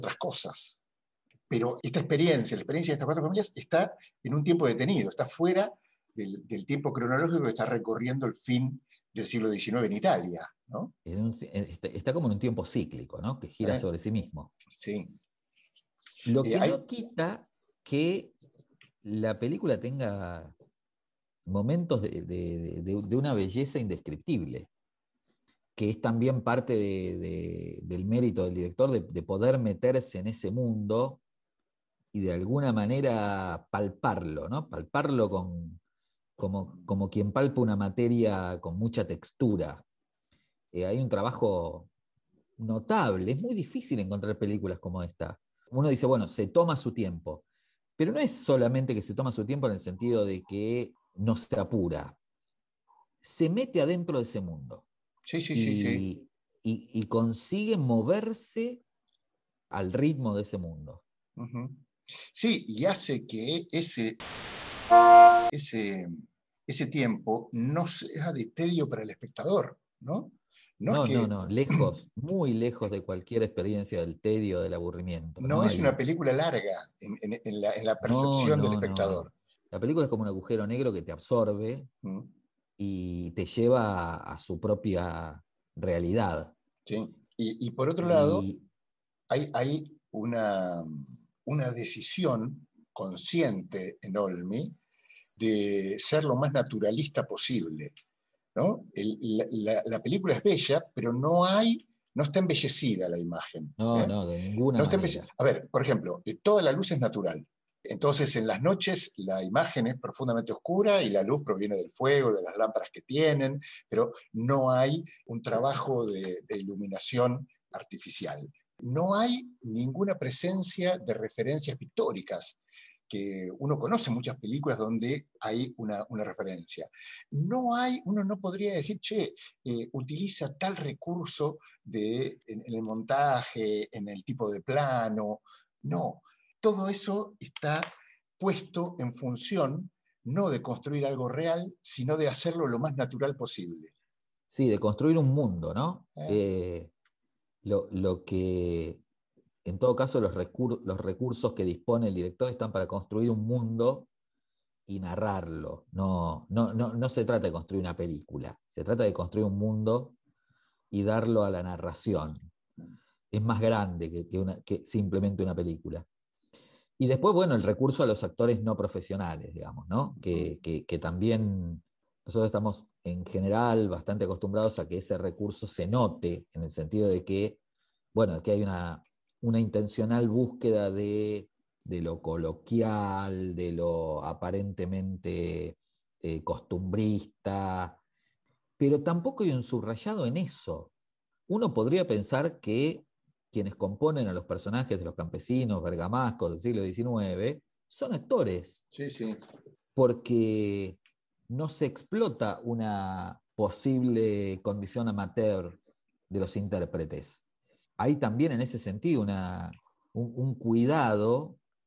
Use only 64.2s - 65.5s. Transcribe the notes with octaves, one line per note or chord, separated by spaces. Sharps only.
A#3 F4